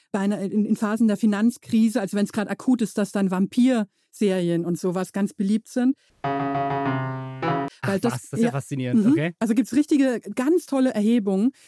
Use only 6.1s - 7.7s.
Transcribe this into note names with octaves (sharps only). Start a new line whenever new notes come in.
C#3
C#3
C#3
C#3
C3
E3
C#3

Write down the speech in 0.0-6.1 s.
bei einer, in, in Phasen der Finanzkrise, also wenn es gerade akut ist, dass dann Vampir Serien und sowas ganz beliebt sind.